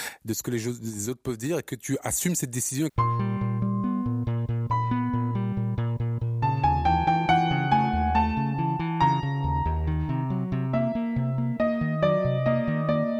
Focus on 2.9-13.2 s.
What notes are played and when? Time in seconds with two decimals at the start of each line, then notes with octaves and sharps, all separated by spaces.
2.98 A#2 C6
3.19 G3
3.41 A#2
3.62 G3
3.84 B3
4.06 A#2
4.27 A#2
4.49 A#2
4.70 A#2 B5
4.91 B3
5.13 A#2
5.35 G3
5.57 A#2
5.78 A#2
6.00 A#2
6.21 A#2
6.42 C#3 A5
6.64 D#2 G#5
6.85 E3 G5
7.07 E3 G5
7.29 E3 F#5
7.51 C#3
7.72 A3 G#5
7.93 D#2
8.15 A3 A5
8.37 C#3
8.58 E3
8.79 E3
9.01 C#3 A#5
9.23 C#3
9.44 D#2
9.65 D#2
9.87 D#3
10.09 C3
10.30 F#3
10.52 C3
10.73 A#3 E5
10.95 A#3
11.16 C3
11.38 A#3
11.60 A#3 D#5
11.81 D#3
12.02 F#3 D5
12.25 C3
12.46 A#3 D#5
12.68 D#3
12.89 A#3 D5